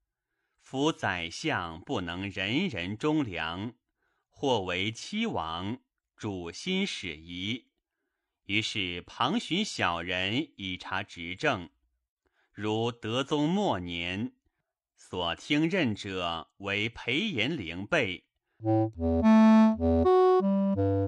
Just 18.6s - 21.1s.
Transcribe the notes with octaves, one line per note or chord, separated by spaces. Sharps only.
A2
E2
A3
E2
F#4
G3
G2